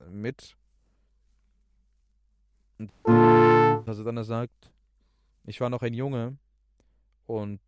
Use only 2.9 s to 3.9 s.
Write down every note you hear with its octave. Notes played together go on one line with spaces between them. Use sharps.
A#2 D3 F4 A4